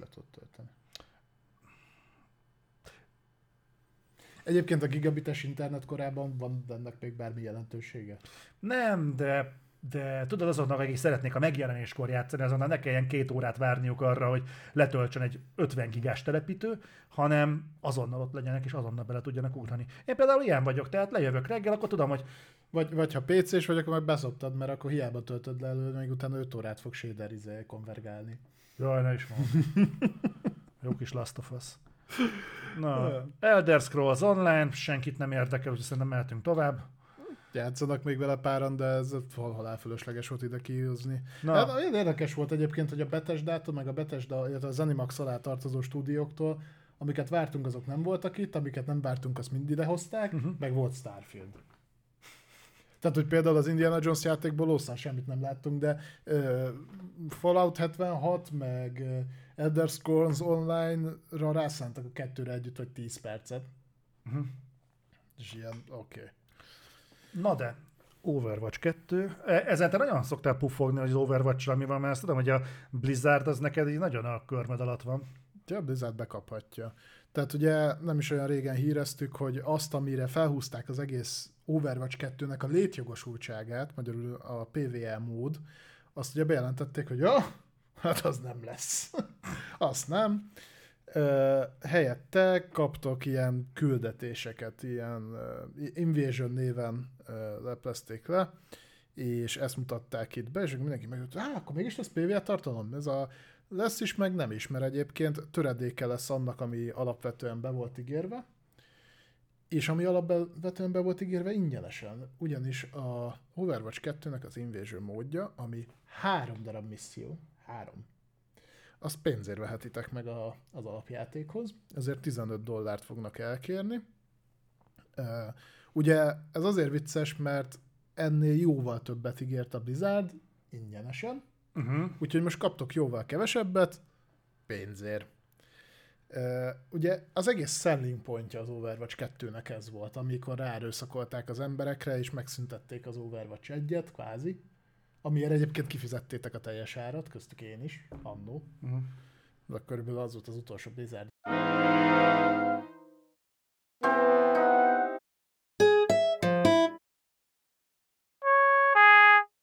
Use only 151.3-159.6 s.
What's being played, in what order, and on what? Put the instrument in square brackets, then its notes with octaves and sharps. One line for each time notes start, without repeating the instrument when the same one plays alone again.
[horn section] G#2 B3 F5 [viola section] E3 D#4 C5
[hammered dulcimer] E3 C4 G4 [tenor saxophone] B3
[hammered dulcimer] D#4 [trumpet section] F#5
[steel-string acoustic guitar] G#4
E5
F3
E4
[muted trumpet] C#5
G#4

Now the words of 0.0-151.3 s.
le tud tölteni. Egyébként a gigabites internet korában van ennek még bármi jelentősége? Nem, de de tudod azoknak, akik szeretnék a megjelenéskor játszani, azonnal ne kelljen két órát várniuk arra, hogy letöltsön egy 50 gigás telepítő, hanem azonnal ott legyenek, és azonnal bele tudjanak ugrani. Én például ilyen vagyok, tehát lejövök reggel, akkor tudom, hogy Vagy, vagy ha PC-s vagy, akkor meg beszoptad, mert akkor hiába töltöd le elő, még utána 5 órát fog shader izé konvergálni. jaj, ne is mondom. Jó kis Last of Us. Na, Elder Scrolls Online, senkit nem érdekel, úgyhogy szerintem mehetünk tovább. Játszanak még vele páran, de ez halál fölösleges volt ide kihozni. Na. Hát, érdekes volt egyébként, hogy a Bethesda-tól, meg a Bethesda, illetve a Zenimax alá tartozó stúdióktól, amiket vártunk, azok nem voltak itt, amiket nem vártunk, azt mind idehozták, uh-huh. meg volt Starfield. Tehát, hogy például az Indiana Jones játékból lószán semmit nem láttunk, de uh, Fallout 76, meg Elder Scrolls Online-ra rászántak a kettőre együtt, hogy 10 percet. Uh-huh. És ilyen, oké. Okay. Na de, Overwatch 2. E- Ezzel te nagyon szoktál puffogni, hogy az overwatch mi van, mert azt tudom, hogy a Blizzard az neked így nagyon a körmed alatt van. Ja, Blizzard bekaphatja. Tehát ugye nem is olyan régen híreztük, hogy azt, amire felhúzták az egész Overwatch 2-nek a létjogosultságát, magyarul a PvE mód, azt ugye bejelentették, hogy ja, hát az nem lesz. azt nem. Helyette kaptok ilyen küldetéseket, ilyen Invasion néven leplezték le, és ezt mutatták itt be, és mindenki megjött, hogy akkor mégis lesz PvE tartalom? Ez a lesz is, meg nem is, mert egyébként töredéke lesz annak, ami alapvetően be volt ígérve, és ami alapvetően be volt ígérve ingyenesen, ugyanis a Overwatch 2-nek az Invasion módja, ami három darab misszió, három, azt pénzért vehetitek meg a, az alapjátékhoz, ezért 15 dollárt fognak elkérni. Ugye ez azért vicces, mert ennél jóval többet ígért a Blizzard, ingyenesen, Uh-huh. úgyhogy most kaptok jóval kevesebbet, pénzért. Uh, ugye az egész selling pontja az Overwatch 2-nek ez volt, amikor ráerőszakolták az emberekre, és megszüntették az Overwatch 1-et, kvázi, amiért egyébként kifizettétek a teljes árat, köztük én is, annó. Uh-huh. De körülbelül az volt az utolsó Blizzard